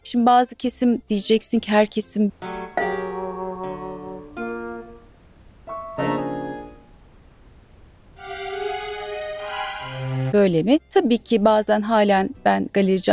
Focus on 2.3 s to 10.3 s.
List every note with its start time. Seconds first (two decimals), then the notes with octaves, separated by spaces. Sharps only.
2.42 F#3 G3 A3
2.77 F#3 G4 G#4 A#4 F5
3.63 D3
4.37 A#3 F4
5.67 E5 C#6
5.98 C#3 F3 A3 A#3 D4 D#5 A#5
6.18 G#4
8.14 G4 F5 F#5
8.46 G#4 F#5
8.92 D#5
9.34 G5 G#5 B5 C6 F6 F#6
9.77 C3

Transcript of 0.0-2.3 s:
şimdi bazı kesim diyeceksin ki her kesim